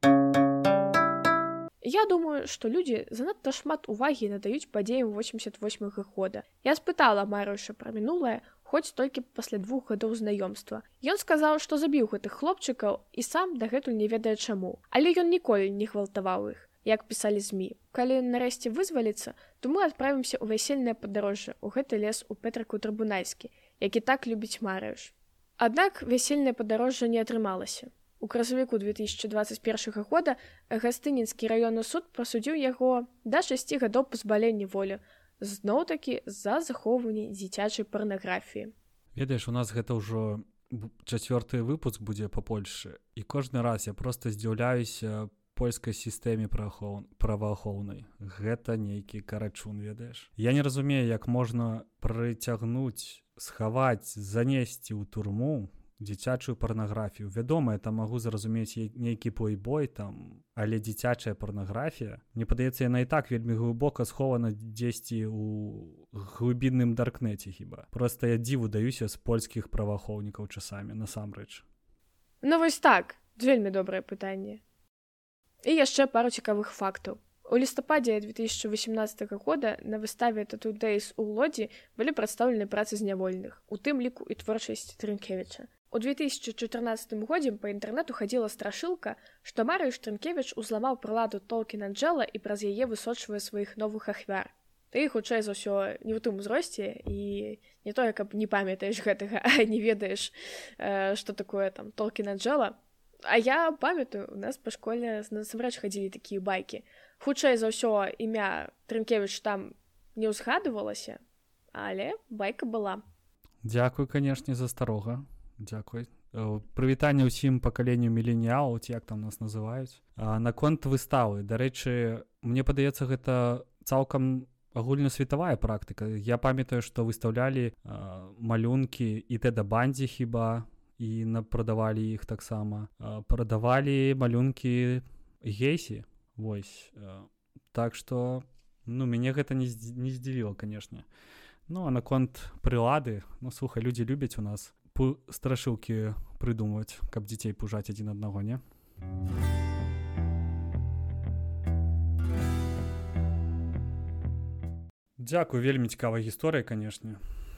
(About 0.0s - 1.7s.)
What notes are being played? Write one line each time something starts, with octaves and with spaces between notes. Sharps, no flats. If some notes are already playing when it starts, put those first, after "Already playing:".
C#3
C#3
G3
E4
E4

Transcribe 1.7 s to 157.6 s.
«Я думаю, што людзі занадта шмат увагі надаюць падзеям 88 года. Я спытала Марыша пра мінулае, хоць толькі пасля двух гадоў знаёмства. Ён сказаў, што забіў гэтых хлопчыкаў і сам дагэтуль не ведае чаму, але ён ніколі не гвалтаваў іх, як пісалі змі. Калі нарэшце вызваліцца, то мы адправімся ў вясельнае падарожжа ў гэты лес у петраку трыбунальскі, які так любіць марыш. Аднак вясельнае падарожжа не атрымалася. У красавіку 2021 года гастынінскі раённы суд прасудзіў яго да 6 гадоў пазбалення зноў-такі за захоўванне дзіцячай парнаграфіі. Ведаеш, у нас гэта ўжо чацвёрты выпуск будзе па Польшы і кожны раз я просто здзіўляюся польскай сістэме праваахоўнай. Гэта нейкі карачун ведаеш. Я не разумею, як можна прыцягнуць, схаваць, занесці ў турму дзіцячую парнаграфію. Вядома это магу зразумець нейкі плейбой там але дзіцячая парнаграфія мне падаецца яна і так вельмі глыбока схована дзесьці у глыбінным даркнеце хіба. Просто я дзіву даюся з польскіх праваахоўнікаў часамі насамрэч. Ну вось так. Вельмі добрае пытанне. І яшчэ пару цікавых фактаў. У лістападзе 2018 года на выставе татудейс у лодзі былі прадстаўлены працы знявольных у тым ліку і творчасць трынкевіча У 2014 годзе па інтэрнэту хадзіла страшылка, што Марыю Штрынкевіч узламаў прыладу Толкін Анджела і праз яе высочвае сваіх новых ахвяр. Ты хутчэй за ўсё не ў тым узросце і не тое, каб не памятаеш гэтага, а не ведаеш, э, што такое там Толкін Анджела. А я памятаю, у нас па школе насамрэч хадзілі такія байкі. Хутчэй за ўсё імя Трынкевіч там не ўзгадывалася, але байка была. Дзякуй, канешне, за старога Дякуй. Э, Прывітанне ўсім пакаленню міленіалу, ці як там нас называюць. Наконт выставы. Дарэчы, мне падаецца гэта цалкам агульнасветавая практыка я памятаю што выставлялі э, малюнкі і тэда бандзі хіба і на прадавалі іх таксама прадавалі малюнкі гейсі Вось э, так што ну мяне гэта не, не здзівіла конечно ну а наконт прылады ну слухай людзі любяць у нас страшылкі прыдумваць каб дзяцей пужаць адзін аднаго не? Дзякую вельмі цікавая гісторыя канешне.